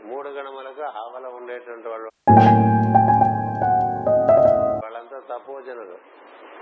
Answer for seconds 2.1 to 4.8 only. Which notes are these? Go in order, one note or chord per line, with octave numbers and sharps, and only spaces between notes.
A2 F#3 A#3 G#5
G5
G#5
G5
G#5
G5
F#5
D#5
E5
D#5
E5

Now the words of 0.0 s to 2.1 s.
మూడు గణములకు ఆవల ఉండేటువంటి వాళ్ళు